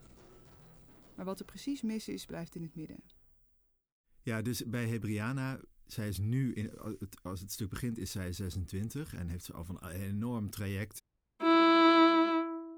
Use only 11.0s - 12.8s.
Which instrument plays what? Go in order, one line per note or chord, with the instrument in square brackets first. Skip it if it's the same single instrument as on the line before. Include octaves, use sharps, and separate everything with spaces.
[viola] E4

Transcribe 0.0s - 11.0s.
Maar wat er precies mis is, blijft in het midden. Ja, dus bij Hebriana, zij is nu, als het stuk begint, is zij 26 en heeft ze al van een enorm traject.